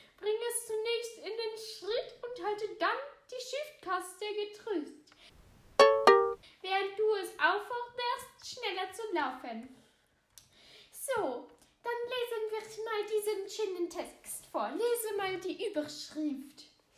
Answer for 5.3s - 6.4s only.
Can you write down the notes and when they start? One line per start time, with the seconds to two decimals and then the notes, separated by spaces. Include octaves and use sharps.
5.79 A4 C#5
6.07 G4 A#4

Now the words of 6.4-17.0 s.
während du es aufforderst, schneller zu laufen. So, dann lesen wir mal diesen schönen Text vor. Lese mal die Überschrift.